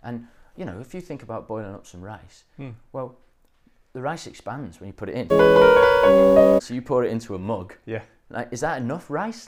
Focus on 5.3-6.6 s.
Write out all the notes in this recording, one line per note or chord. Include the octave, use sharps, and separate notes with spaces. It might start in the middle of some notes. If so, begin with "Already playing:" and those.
Already playing: E3 G#3 C#4 G#4 C#5
B4
B4
A#4
C#5
B4
G3 C#4 G4 B4 C#5
D#5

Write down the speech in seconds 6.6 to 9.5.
So you pour it into a mug. Yeah, Like, is that enough rice?